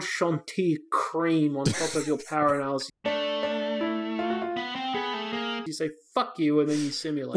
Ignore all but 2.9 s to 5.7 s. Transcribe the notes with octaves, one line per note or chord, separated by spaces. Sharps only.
A3 D4
D4
E4
F4
F#4
F4
B3
C4
B3 G#4
A3
A#3 G#4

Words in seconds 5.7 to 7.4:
You say fuck you, and then you simulate.